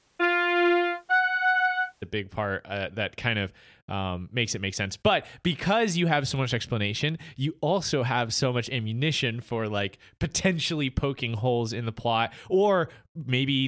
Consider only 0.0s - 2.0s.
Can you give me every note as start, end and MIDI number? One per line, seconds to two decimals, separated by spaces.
0.20 0.94 65
1.10 1.82 78